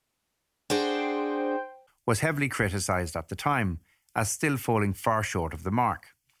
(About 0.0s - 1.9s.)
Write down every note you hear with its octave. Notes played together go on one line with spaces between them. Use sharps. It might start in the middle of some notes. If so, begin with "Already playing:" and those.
D4 F#4 G#4 C5 G5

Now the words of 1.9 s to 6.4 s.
was heavily criticised at the time as still falling far short of the mark.